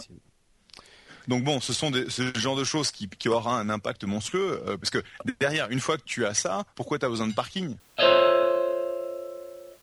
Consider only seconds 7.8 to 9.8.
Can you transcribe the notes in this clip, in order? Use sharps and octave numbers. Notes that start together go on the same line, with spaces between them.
F4 A4 C5 C#5 D#5 E5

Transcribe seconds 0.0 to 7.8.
aussi. Donc bon, ce sont des, ce genre de choses qui, qui aura un impact monstrueux, euh, parce que derrière, une fois que tu as ça, pourquoi tu as besoin de parking?